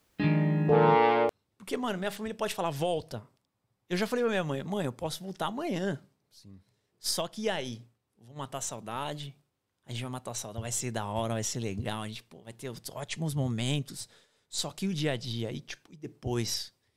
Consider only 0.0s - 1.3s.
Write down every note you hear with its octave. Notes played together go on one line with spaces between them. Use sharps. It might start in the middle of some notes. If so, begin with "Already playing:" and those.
D#3 F3 G#3 D4
A#2 A4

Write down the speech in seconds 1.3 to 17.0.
Porque, mano, minha família pode falar, volta. Eu já falei pra minha mãe, mãe, eu posso voltar amanhã. Sim. Só que e aí? Vou matar a saudade. A gente vai matar a saudade, vai ser da hora, vai ser legal, a gente pô, vai ter os ótimos momentos. Só que o dia a dia, e tipo, e depois?